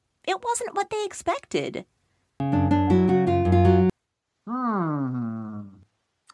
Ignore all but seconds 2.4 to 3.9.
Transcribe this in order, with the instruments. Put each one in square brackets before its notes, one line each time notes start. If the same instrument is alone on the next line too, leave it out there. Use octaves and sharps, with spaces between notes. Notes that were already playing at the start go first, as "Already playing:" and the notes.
Already playing: [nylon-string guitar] C#3
F#2 D4
F#2 D4
F#3 E4
C#3 F#4
F#2 F4
F#2
F4
F#3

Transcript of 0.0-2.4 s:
it wasn't what they expected.